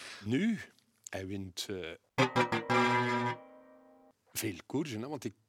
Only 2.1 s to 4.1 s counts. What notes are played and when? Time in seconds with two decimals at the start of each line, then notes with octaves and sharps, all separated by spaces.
2.18 B2
2.36 A#2
2.52 A2
2.70 A#2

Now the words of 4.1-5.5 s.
veel koersen. Hè, want ik,